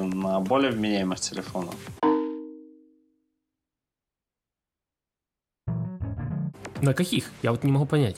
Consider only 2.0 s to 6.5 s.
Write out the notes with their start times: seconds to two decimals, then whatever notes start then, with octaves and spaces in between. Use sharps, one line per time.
2.03 C4 D#4 A#4 A#5
5.68 A#2 E3 F#3
5.85 F#3
6.00 E1 G#2 B3 C#4
6.16 F1 A#2 D3
6.30 D3 F3 G#3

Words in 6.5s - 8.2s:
На каких? Я вот не могу понять.